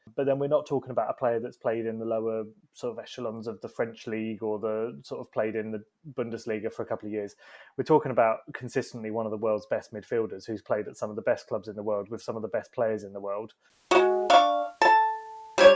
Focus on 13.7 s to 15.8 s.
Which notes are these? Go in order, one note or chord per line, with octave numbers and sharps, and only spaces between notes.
G#3 F#4
D4 F5 C#6
A4 A5
G3 D4 C#5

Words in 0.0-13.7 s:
But then we're not talking about a player that's played in the lower sort of echelons of the French league or the sort of played in the Bundesliga for a couple of years. We're talking about consistently one of the world's best midfielders who's played at some of the best clubs in the world with some of the best players in the world.